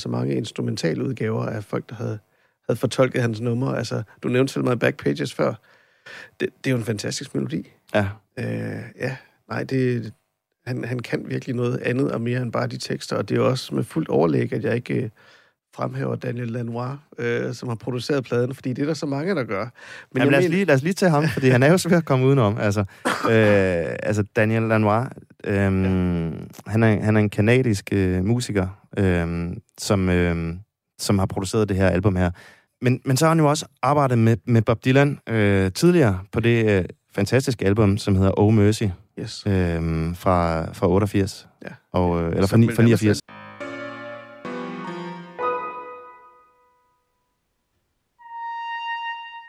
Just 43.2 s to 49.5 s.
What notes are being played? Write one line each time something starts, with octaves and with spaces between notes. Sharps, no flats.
G#1
A#2 C#4 D5 F6 C#7
E3 F3 G3 B3 C#6
F3 A#5
B4 B5 D#6
A#5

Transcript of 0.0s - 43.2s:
så mange instrumentaludgaver af folk, der havde, havde fortolket hans numre? Altså, du nævnte selv mig Backpages før. Det, det er jo en fantastisk melodi. Ja, Øh, ja, nej, det, han, han kan virkelig noget andet og mere end bare de tekster, og det er jo også med fuldt overlæg, at jeg ikke øh, fremhæver Daniel Lanois, øh, som har produceret pladen, fordi det er der så mange, der gør. Men Jamen, lad, os lige, lad os lige tage ham, fordi han er jo svær at komme udenom. Altså, øh, altså Daniel Lanois, øh, ja. han, er, han er en kanadisk øh, musiker, øh, som, øh, som har produceret det her album her. Men, men så har han jo også arbejdet med, med Bob Dylan øh, tidligere på det øh, fantastiske album, som hedder Oh Mercy, Yes. øh, fra, fra 88. Ja. Og, øh, eller fra, ni, fra nærmest er 89.